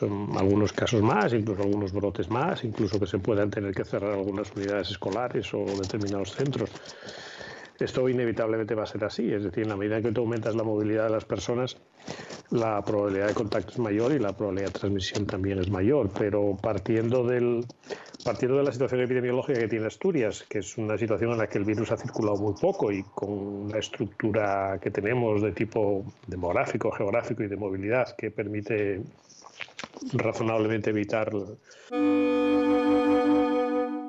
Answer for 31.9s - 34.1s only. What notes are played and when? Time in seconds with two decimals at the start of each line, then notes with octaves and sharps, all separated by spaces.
31.92 B3 D4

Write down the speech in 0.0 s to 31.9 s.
um, algunos casos más, incluso algunos brotes más, incluso que se puedan tener que cerrar algunas unidades escolares o determinados centros. Esto inevitablemente va a ser así, es decir, en la medida que tú aumentas la movilidad de las personas, la probabilidad de contacto es mayor y la probabilidad de transmisión también es mayor, pero partiendo del, partiendo de la situación epidemiológica que tiene Asturias, que es una situación en la que el virus ha circulado muy poco y con la estructura que tenemos de tipo demográfico, geográfico y de movilidad que permite razonablemente evitar